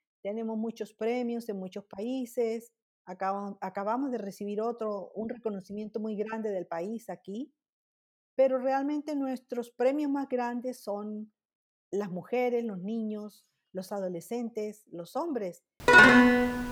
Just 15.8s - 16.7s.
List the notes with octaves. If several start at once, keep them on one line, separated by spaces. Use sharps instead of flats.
B4
F#4
A3
C4
B3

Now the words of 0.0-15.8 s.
tenemos muchos premios en muchos países, acabamos de recibir otro, un reconocimiento muy grande del país aquí, pero realmente nuestros premios más grandes son las mujeres, los niños, los adolescentes, los hombres